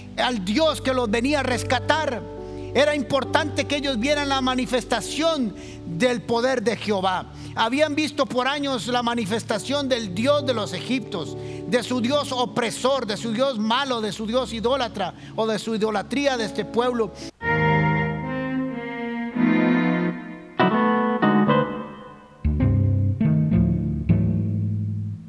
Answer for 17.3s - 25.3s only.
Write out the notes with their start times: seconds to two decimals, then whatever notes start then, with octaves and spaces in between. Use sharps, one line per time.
17.44 D#2 G#2 A#4 F5
18.23 C4
18.70 A#3
19.34 F3 A3 B3 D#4 F4
20.60 D3 F#3 C4 D#4 E4 F#4
20.71 A3 B3
21.22 D3 G#3 D#4 F#4
21.47 D2 D3 B4 C5
22.44 D2
22.60 G2 C3 C4
23.21 D#3 A3
23.51 D2 A2 F3 A3
24.09 G#2 E3 F#3 A3